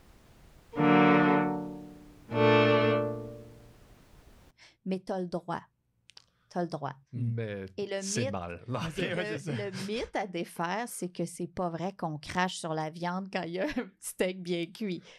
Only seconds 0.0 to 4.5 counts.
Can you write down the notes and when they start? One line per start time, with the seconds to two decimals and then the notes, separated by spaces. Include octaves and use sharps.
0.76 D3 F#3 A#3
2.31 A#2 A3 D4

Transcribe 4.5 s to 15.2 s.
Mais tu as le droit. Le droit. Mais Et le c'est mythe, mal. Non. Le, c'est ça. le mythe à défaire, c'est que c'est pas vrai qu'on crache sur la viande quand il y a un petit steak bien cuit.